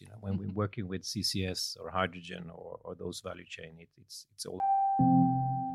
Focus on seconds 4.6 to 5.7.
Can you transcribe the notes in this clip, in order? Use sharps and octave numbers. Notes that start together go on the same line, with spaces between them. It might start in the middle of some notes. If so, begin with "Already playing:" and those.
Already playing: G5
C3 F3 C4